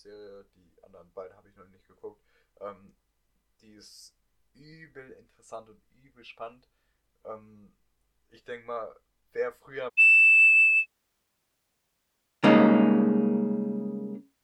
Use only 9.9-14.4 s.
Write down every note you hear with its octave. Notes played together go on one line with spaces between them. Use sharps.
E7
C#3 G3 G#3 A#3 D#4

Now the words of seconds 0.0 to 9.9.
Serie, die anderen beiden habe ich noch nicht geguckt, ähm, die ist übel interessant und übel spannend. Ähm, ich denke mal, wer früher